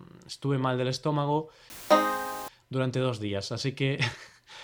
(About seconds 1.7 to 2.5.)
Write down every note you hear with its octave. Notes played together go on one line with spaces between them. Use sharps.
G#3 C4 D#4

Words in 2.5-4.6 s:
durante dos días, así que